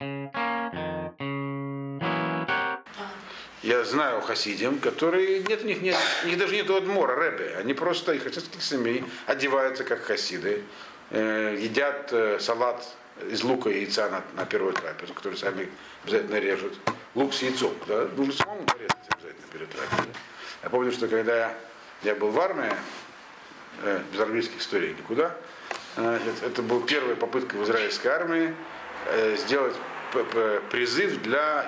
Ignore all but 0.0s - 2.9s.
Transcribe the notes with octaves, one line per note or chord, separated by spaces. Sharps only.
C#3
A#3 C#4
F2 D#3
C#3
E3 F#3 A#3 B3 C#4 E4
C4 G4 A#4 C#5 F#5